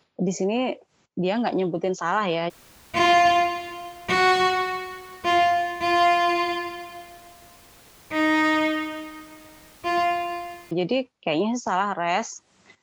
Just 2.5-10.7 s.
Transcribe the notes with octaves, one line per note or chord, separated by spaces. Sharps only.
F4
F#4
F4
F4
D#4
F4